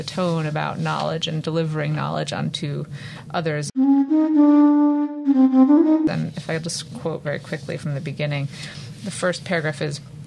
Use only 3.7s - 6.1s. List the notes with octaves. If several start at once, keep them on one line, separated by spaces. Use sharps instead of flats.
C4
C#4
D#4
D4
C#4
C4
C4
D4
E4
D#4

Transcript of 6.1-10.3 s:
And if I just quote very quickly from the beginning, the first paragraph is,